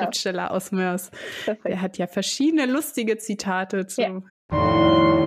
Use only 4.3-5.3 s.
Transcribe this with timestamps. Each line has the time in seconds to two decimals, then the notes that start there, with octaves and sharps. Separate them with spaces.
4.52 F2 A2 D#3 G3 D4 F#4 F5 C6